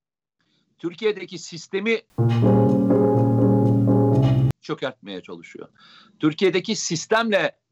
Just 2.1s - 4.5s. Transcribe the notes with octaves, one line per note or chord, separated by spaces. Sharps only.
A#2
G3 C#4 G#4 C5
A#2
G3 C#4 G#4 C5
A#2
G3 C#4 G#4 C5
A#2
G3 C#4 G#4 C5
C2
A#2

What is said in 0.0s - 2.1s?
Türkiye'deki sistemi